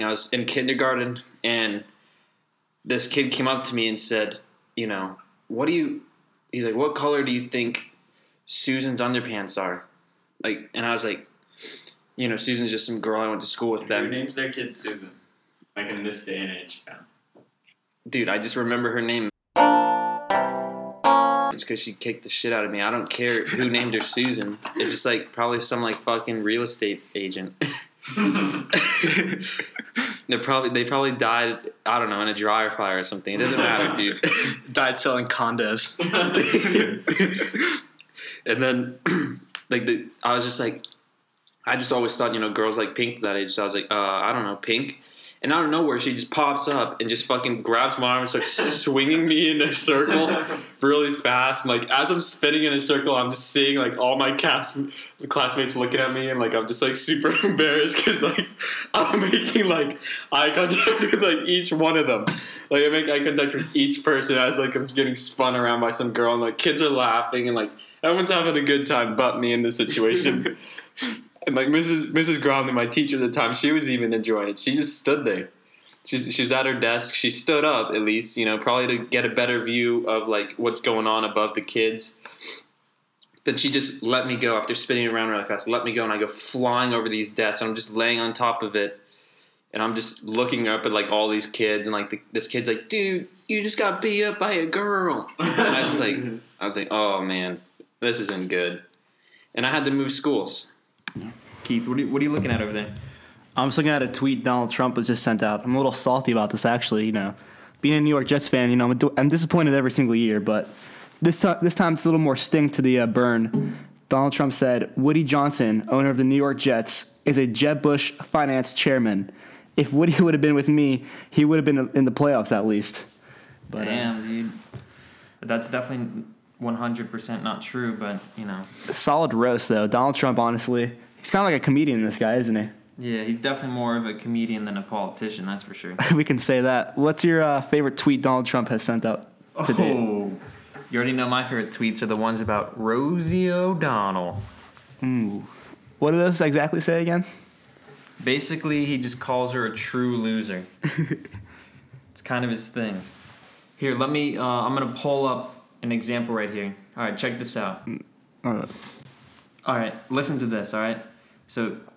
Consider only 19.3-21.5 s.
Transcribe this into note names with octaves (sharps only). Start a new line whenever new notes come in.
F3 A#3 D4
C3 E3 G3
F3 A#3 C#4